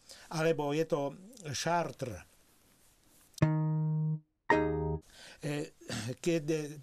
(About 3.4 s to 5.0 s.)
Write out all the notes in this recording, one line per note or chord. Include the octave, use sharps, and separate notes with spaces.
D#3
D#2 D#4 G#4 A#5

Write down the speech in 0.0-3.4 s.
Alebo je to Chartres.